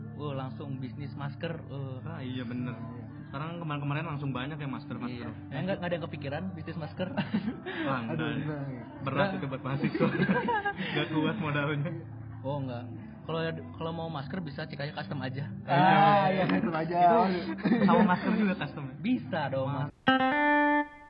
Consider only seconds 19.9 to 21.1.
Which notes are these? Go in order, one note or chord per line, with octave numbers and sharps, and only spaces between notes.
C4
C4
D4